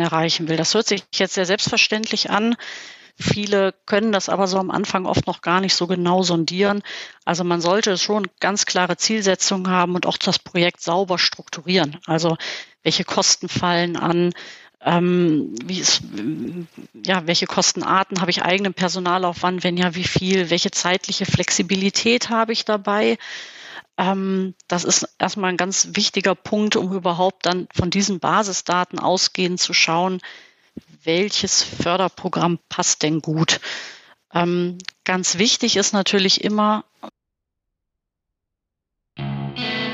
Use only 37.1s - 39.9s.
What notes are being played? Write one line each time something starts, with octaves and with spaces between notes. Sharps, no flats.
C#2
A3 B3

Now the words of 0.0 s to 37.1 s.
erreichen will. Das hört sich jetzt sehr selbstverständlich an. Viele können das aber so am Anfang oft noch gar nicht so genau sondieren. Also man sollte schon ganz klare Zielsetzungen haben und auch das Projekt sauber strukturieren. Also welche Kosten fallen an, ähm, wie ist, ja, welche Kostenarten habe ich eigenen Personalaufwand, wenn ja, wie viel, welche zeitliche Flexibilität habe ich dabei? Ähm, das ist erstmal ein ganz wichtiger Punkt, um überhaupt dann von diesen Basisdaten ausgehend zu schauen, welches Förderprogramm passt denn gut. Ähm, ganz wichtig ist natürlich immer,